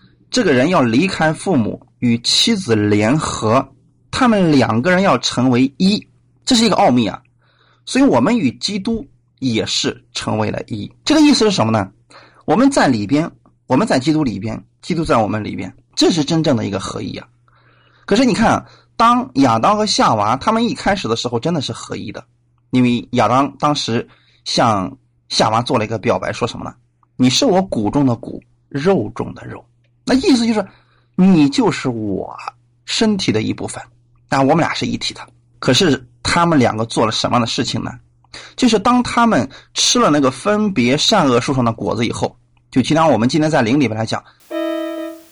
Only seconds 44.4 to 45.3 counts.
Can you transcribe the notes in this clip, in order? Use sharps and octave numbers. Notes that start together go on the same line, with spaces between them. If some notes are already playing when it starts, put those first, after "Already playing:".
E4 D#5